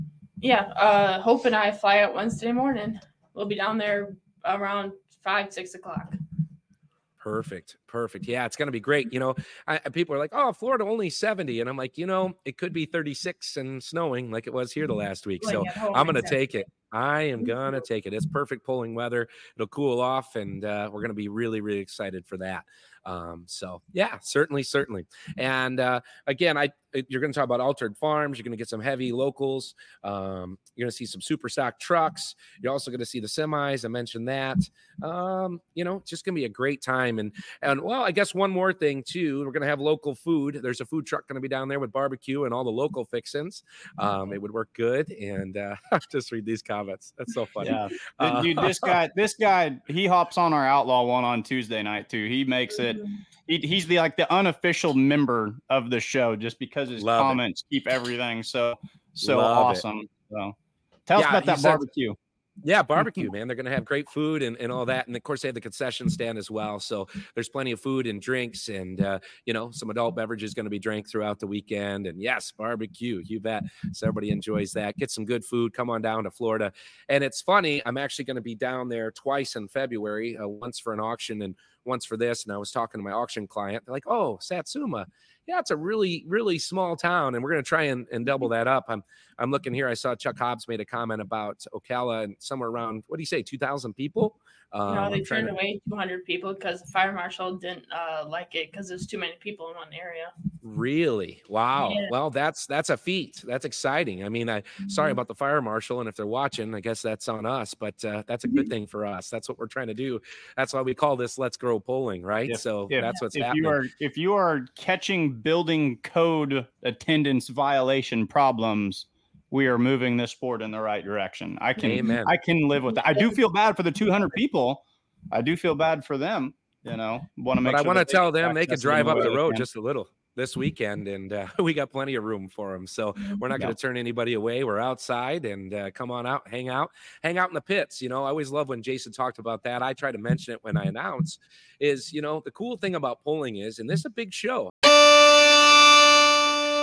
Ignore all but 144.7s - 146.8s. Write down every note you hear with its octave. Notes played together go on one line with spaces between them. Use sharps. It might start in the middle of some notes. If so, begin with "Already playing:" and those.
D4 D5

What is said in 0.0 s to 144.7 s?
Yeah, uh, Hope and I fly out Wednesday morning. We'll be down there around five, six o'clock. Perfect. Perfect. Yeah, it's going to be great. You know, I, people are like, oh, Florida only 70. And I'm like, you know, it could be 36 and snowing like it was here the mm-hmm. last week. So I'm going to take it. I am mm-hmm. going to take it. It's perfect pulling weather. It'll cool off, and uh, we're going to be really, really excited for that. Um, so yeah, certainly, certainly. And uh, again, I you're going to talk about altered farms. You're going to get some heavy locals. Um, you're going to see some super stock trucks. You're also going to see the semis. I mentioned that. Um, you know, it's just going to be a great time. And and well, I guess one more thing too. We're going to have local food. There's a food truck going to be down there with barbecue and all the local fixins. Um, it would work good. And uh, just read these comments. That's so funny. Yeah, uh, dude, this guy, this guy, he hops on our outlaw one on Tuesday night too. He makes it. He, he's the like the unofficial member of the show just because his Love comments it. keep everything so so Love awesome. It. So tell yeah, us about that barbecue. Yeah, barbecue, man. They're going to have great food and, and all that. And of course, they have the concession stand as well. So there's plenty of food and drinks and, uh, you know, some adult beverages going to be drank throughout the weekend. And yes, barbecue, you bet. So everybody enjoys that. Get some good food. Come on down to Florida. And it's funny, I'm actually going to be down there twice in February, uh, once for an auction and once for this. And I was talking to my auction client. They're like, oh, Satsuma yeah, it's a really, really small town, and we're going to try and, and double that up. I'm I'm looking here. I saw Chuck Hobbs made a comment about Ocala and somewhere around what do you say, two thousand people? Um, no, they turned to... away 200 people because the fire marshal didn't uh, like it because there's too many people in one area. Really? Wow. Yeah. Well, that's that's a feat. That's exciting. I mean, I mm-hmm. sorry about the fire marshal, and if they're watching, I guess that's on us. But uh, that's a good mm-hmm. thing for us. That's what we're trying to do. That's why we call this "Let's Grow Polling," right? If, so if, that's what's if happening. You are, if you are catching building code attendance violation problems we are moving this sport in the right direction. I can Amen. I can live with that. I do feel bad for the 200 people. I do feel bad for them. You know, want to make. But sure I want to tell them they can drive up the road just a little this weekend, and uh, we got plenty of room for them. So we're not going to turn anybody away. We're outside, and uh, come on out, hang out, hang out in the pits. You know, I always love when Jason talked about that. I try to mention it when I announce. Is you know the cool thing about polling is, and this is a big show.